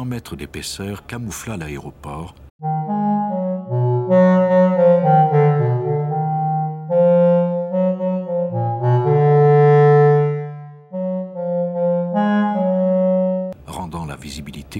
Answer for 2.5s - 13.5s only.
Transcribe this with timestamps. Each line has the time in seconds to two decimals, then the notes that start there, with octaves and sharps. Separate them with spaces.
2.62 D#3
2.88 G#3
3.29 F#3
3.69 B2
4.09 F#3
4.49 F#3
4.77 F3
5.04 D#3
5.30 D3
5.57 B2
5.83 D3
6.10 D#3
6.90 F3
7.71 F#3
7.98 F#3
8.25 F3
8.51 A#2
8.78 B2
9.05 D3
10.93 F#3
11.34 F3
11.74 F3
12.14 G#3
12.54 F#3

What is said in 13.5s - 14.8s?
rendant la visibilité